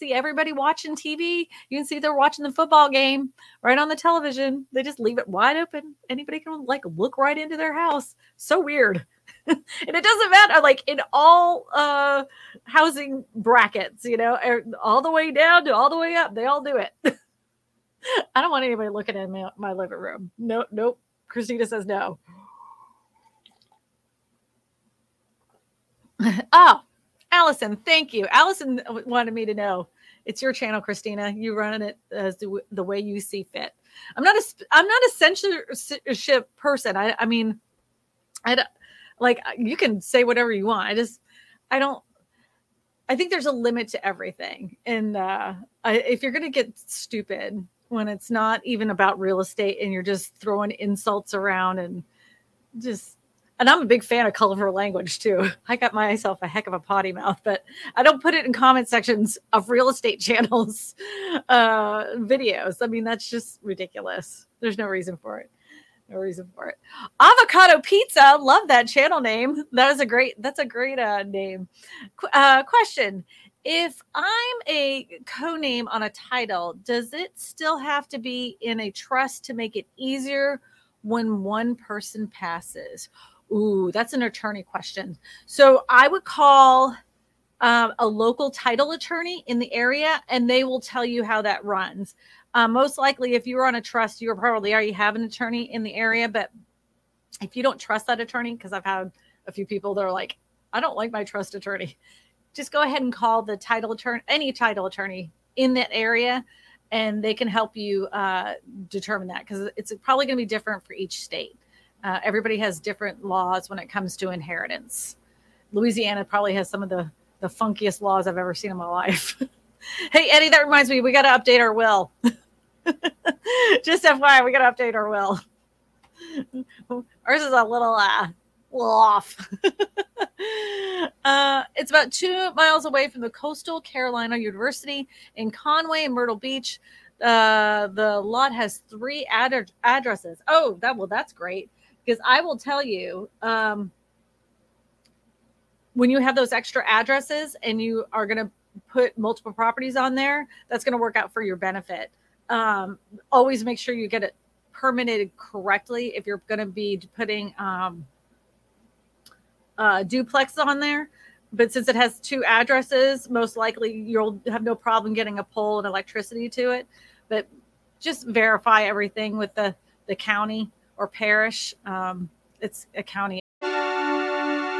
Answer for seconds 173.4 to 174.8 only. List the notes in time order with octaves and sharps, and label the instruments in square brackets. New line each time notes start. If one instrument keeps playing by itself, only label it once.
[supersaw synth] D4 F#4 A5 F6